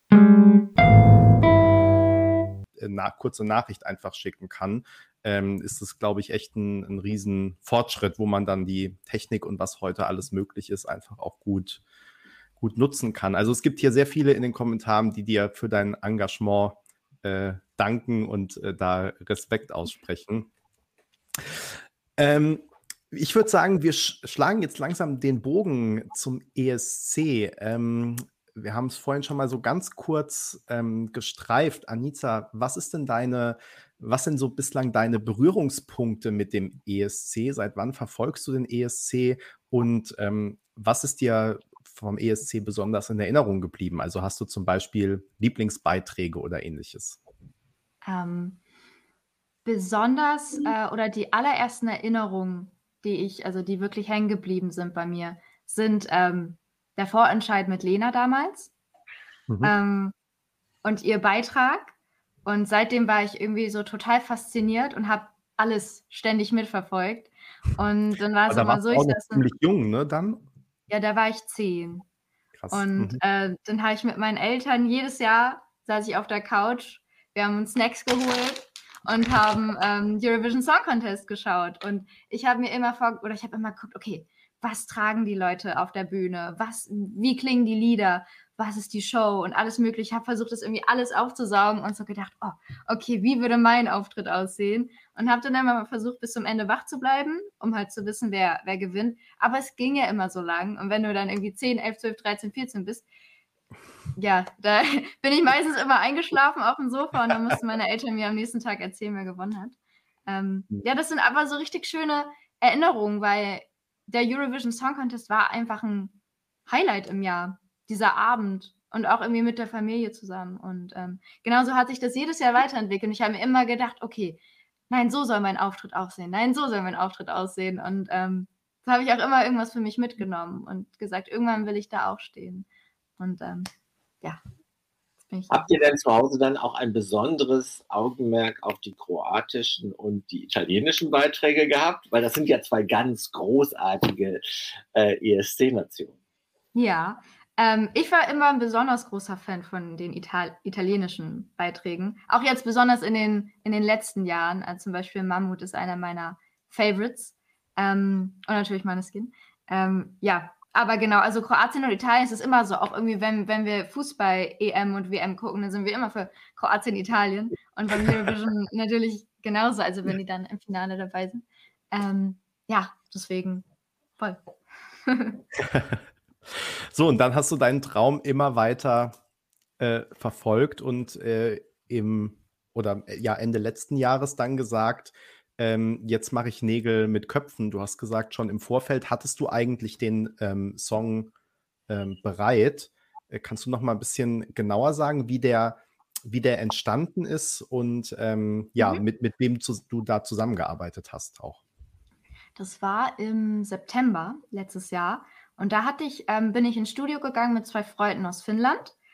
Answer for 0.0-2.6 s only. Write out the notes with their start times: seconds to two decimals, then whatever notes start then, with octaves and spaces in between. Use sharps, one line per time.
0.12 G3 G#3
0.78 G#1 E2 A2 F5
1.43 G2 E4